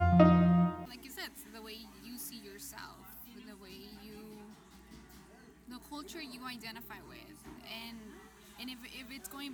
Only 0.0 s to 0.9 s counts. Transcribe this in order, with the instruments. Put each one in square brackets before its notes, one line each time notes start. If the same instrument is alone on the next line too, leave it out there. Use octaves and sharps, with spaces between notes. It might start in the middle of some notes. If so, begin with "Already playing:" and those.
Already playing: [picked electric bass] F2 [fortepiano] F4
[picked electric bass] F3
[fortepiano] D#4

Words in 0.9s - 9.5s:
like you said, it's the way you see yourself, the way you, the culture you identify with, and and if, if it's going